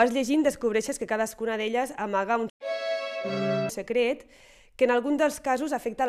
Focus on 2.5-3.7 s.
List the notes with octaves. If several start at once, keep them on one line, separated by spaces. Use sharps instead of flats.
C#5 E5
C#3 G3 C#5 E5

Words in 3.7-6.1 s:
secret que en algun dels casos afecta